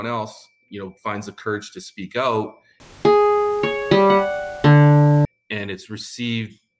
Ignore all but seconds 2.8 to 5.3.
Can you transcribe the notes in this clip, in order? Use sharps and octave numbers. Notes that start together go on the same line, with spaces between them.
G#4
C#5
G3
F#5
D3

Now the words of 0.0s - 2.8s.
else, you know, finds the courage to speak out